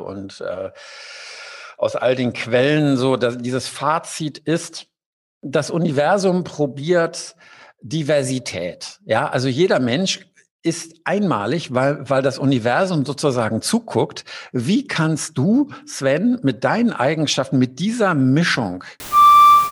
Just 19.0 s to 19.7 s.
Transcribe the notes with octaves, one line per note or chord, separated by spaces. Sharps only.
D6